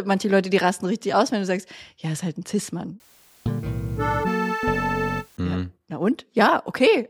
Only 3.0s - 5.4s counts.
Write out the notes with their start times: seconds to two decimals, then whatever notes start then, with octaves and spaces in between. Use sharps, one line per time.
3.45 A#2 D3 G3
3.63 B1 A2 D#3
3.99 D4 A4
4.25 F#3 A#3 A4 A5
4.63 F#1 B3